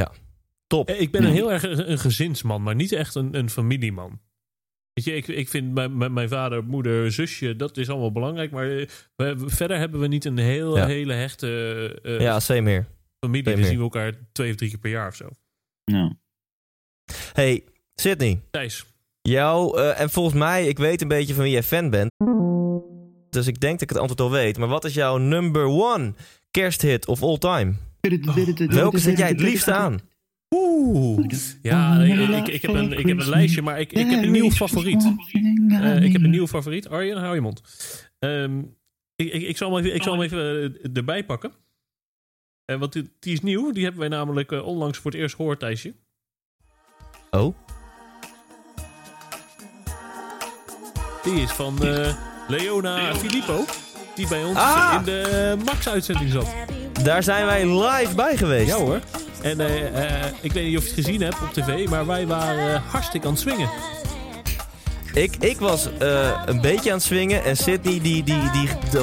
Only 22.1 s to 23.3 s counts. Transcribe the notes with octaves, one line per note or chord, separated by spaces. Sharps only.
G#3
B3
A3
F3